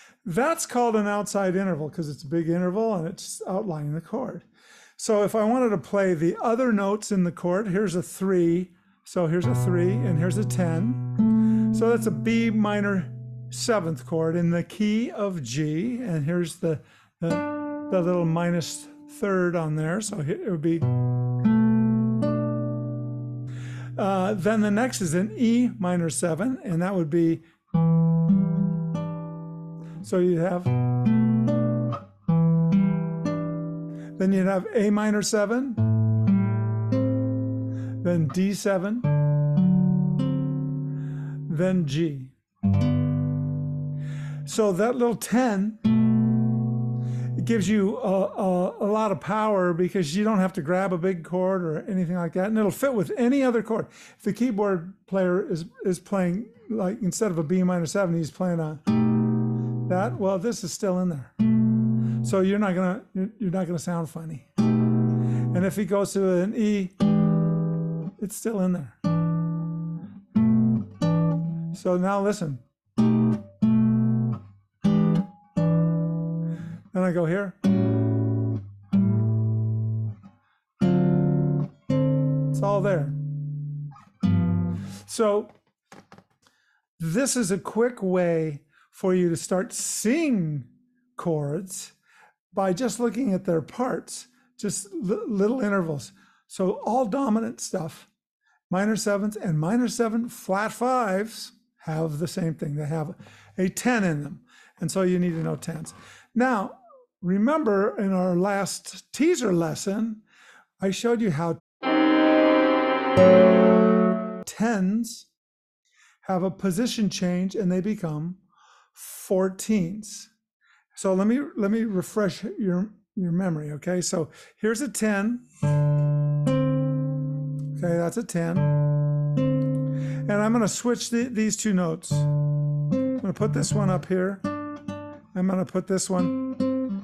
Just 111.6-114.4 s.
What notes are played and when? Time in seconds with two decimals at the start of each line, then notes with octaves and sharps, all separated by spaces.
111.84 F#2 C4 D#4 G4
113.17 F#3 A3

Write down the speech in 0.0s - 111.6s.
That's called an outside interval because it's a big interval and it's outlining the chord. So if I wanted to play the other notes in the chord, here's a three. So here's a three and here's a 10. So that's a B minor seventh chord in the key of G. And here's the, the, the little minus third on there. So it would be. Uh, then the next is an E minor seven, and that would be. So you have Then you'd have A minor 7, then D7, then G. So that little 10 it gives you a, a, a, lot of power because you don't have to grab a big chord or anything like that. And it'll fit with any other chord. If the keyboard player is, is playing, like instead of a B minor 7, he's playing a that, well, this is still in there. So you're not gonna you're not gonna sound funny. And if he goes to an E, it's still in there. So now listen. Then I go here. It's all there. So this is a quick way for you to start seeing chords by just looking at their parts, just little intervals. So all dominant stuff, minor sevens and minor seven flat fives have the same thing. They have a 10 in them. And so you need to know tens. Now, remember in our last teaser lesson, I showed you how